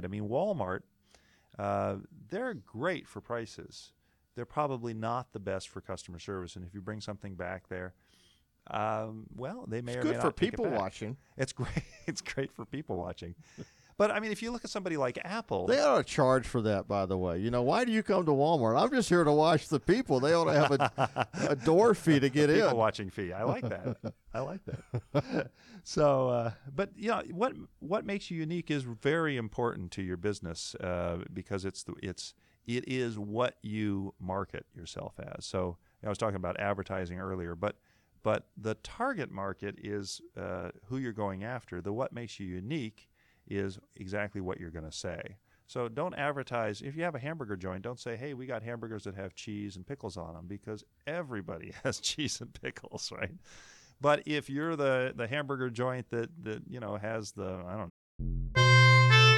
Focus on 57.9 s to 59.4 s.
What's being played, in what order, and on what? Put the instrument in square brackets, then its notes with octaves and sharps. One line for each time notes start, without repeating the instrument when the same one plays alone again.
[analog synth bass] F1
[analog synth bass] B2 [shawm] C5
[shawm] A4